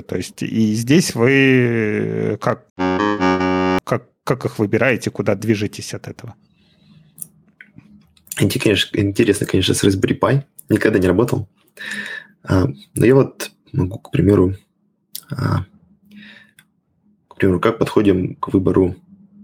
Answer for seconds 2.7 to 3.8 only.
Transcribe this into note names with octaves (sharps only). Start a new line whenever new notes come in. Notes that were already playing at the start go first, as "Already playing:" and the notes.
F#2
G#2
F#2
F#2